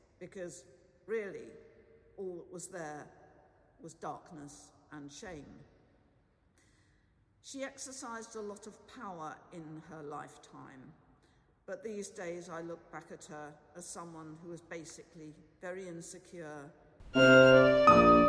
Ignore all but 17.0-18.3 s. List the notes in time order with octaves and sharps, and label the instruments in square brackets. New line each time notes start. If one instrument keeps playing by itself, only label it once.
[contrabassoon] C3 [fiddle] C5 F6
[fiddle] D5
[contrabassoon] A#1 [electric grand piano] D#6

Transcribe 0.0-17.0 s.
because really all that was there was darkness and shame. She exercised a lot of power in her lifetime, but these days I look back at her as someone who was basically very insecure